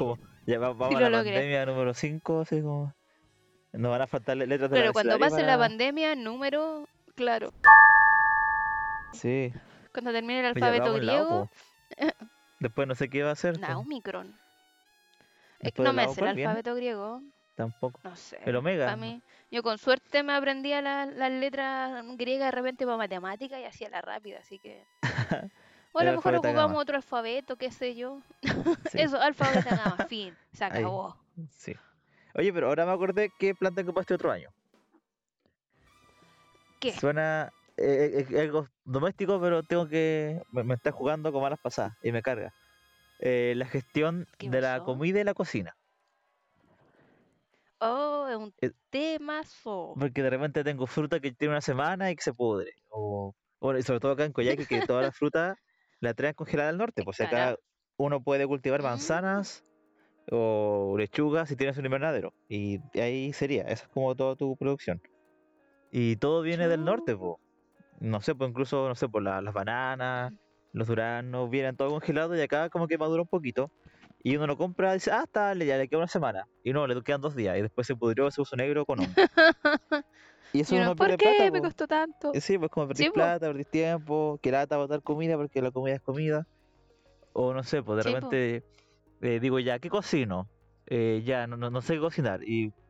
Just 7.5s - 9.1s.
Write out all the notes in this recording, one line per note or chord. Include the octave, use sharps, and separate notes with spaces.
A5 C#6 D6 G#6 A6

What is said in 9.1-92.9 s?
Sí. Cuando termine el alfabeto el lado, griego, po. Después no sé qué va a hacer. po. Omicron. Es que Después no me lado, sé el alfabeto griego. Tampoco. No sé. El omega. Para mí, yo con suerte me aprendía la- las letras griegas de repente para matemática y hacía la rápida, así que. O a lo mejor ocupamos otro alfabeto, qué sé yo. Sí. Eso, alfabeto gama, fin, se Ahí. acabó. Sí. Oye, pero ahora me acordé qué plan tengo para este otro año. ¿Qué? Suena eh, eh, algo doméstico, pero tengo que. Me, me está jugando con malas pasadas y me carga. Eh, la gestión ¿Qué de la comida y la cocina. Oh, es un temazo. Porque de repente tengo fruta que tiene una semana y que se pudre. O, bueno, y sobre todo acá en Coyhaique, que toda la fruta la traen congelada al norte. Pues acá uno puede cultivar Mm. manzanas o lechugas si tienes un invernadero. Y ahí sería, esa es como toda tu producción. Y todo viene del norte, pues. No sé, pues incluso, no sé, por las bananas, los duranos, vienen todo congelado y acá como que madura un poquito. Y uno lo compra y dice, ah, está, ya le queda una semana. Y no, le quedan dos días. Y después se pudrió, se puso negro con hongo. Y eso Y uno uno, ¿Por qué plata, me po. costó tanto? Sí, pues como perdís Sí, plata, perdís tiempo, que lata botar comida porque la comida es comida. O no sé, pues de Sí, repente eh, digo ya, ¿qué cocino? Eh, ya, no, no, no sé qué cocinar. Y,